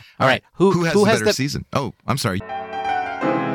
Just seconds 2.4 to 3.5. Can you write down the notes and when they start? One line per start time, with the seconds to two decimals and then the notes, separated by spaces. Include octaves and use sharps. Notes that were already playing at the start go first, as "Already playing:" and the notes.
Already playing: F#2 A3
2.49 G5
2.73 G5
2.84 G5
2.89 F#5
3.06 F5
3.21 C3 E3 G#3 C5